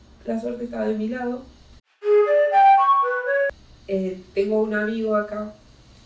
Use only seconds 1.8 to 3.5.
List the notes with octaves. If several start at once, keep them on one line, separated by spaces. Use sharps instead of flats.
G#4
D5
G5
C#6
B4
C#5